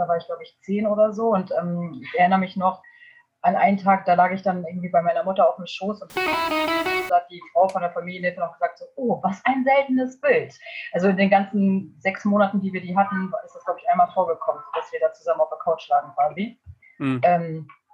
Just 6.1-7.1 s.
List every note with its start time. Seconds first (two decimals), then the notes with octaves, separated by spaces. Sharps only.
6.17 F#4
6.28 D#4
6.34 E4
6.51 D#4
6.68 E4
6.86 F#4